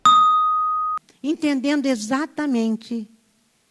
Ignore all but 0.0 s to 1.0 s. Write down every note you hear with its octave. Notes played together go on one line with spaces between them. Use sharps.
D#6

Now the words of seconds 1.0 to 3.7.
entendendo exatamente